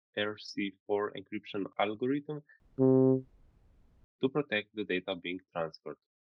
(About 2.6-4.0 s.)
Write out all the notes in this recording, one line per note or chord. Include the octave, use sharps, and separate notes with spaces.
C3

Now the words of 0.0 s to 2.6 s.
RC4 encryption algorithm